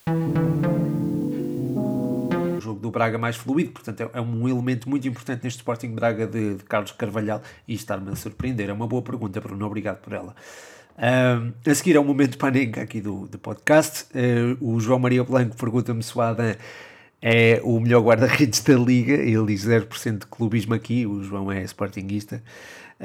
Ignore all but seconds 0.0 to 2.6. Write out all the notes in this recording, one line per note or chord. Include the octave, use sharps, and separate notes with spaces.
E3 E4
D3
E3
D3
F3 A3
E4
D3
B3
F4
C3
G#3
B3
F4
F3 F4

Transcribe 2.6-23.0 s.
jogo do Braga mais fluido, portanto é, é um elemento muito importante neste Sporting Braga de, de Carlos Carvalhal e está-me a surpreender. É uma boa pergunta, Bruno, obrigado por ela. Uh, a seguir é o momento panenca aqui do, do podcast. Uh, o João Maria Blanco pergunta-me se o Adam é o melhor guarda-redes da liga. Ele diz 0% de clubismo aqui. O João é sportinguista.